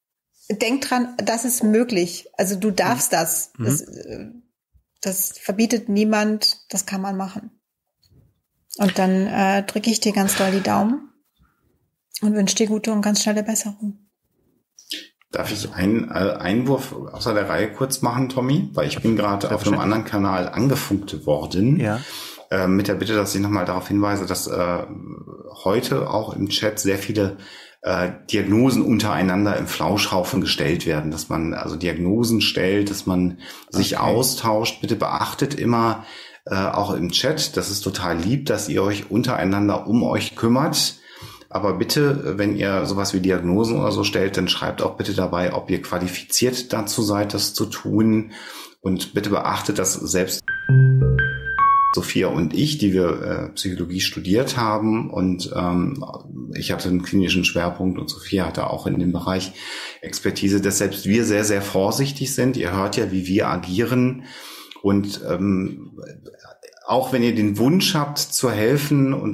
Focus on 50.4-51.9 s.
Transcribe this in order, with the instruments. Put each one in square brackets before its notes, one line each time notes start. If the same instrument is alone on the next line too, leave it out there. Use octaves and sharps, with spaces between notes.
[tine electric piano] G6
C3
B1
G6
C#6